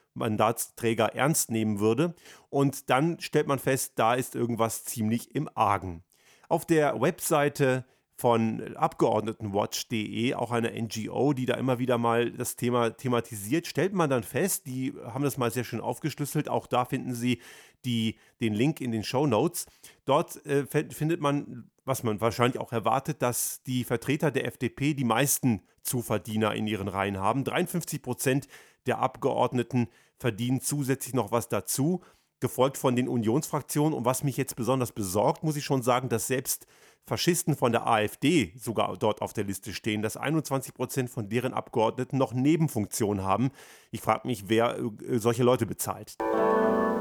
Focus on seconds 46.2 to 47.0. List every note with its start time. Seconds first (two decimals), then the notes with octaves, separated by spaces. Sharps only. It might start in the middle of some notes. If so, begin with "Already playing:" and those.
Already playing: E3 G4 A4 B4 C#5
46.33 G3 A3 B3
46.50 B3
46.62 F#2